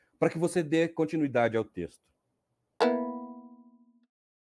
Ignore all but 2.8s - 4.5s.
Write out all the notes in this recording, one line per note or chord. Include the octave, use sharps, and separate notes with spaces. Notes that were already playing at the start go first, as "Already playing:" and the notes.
A#3 B3 E4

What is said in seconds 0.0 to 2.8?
para que você dê continuidade ao texto.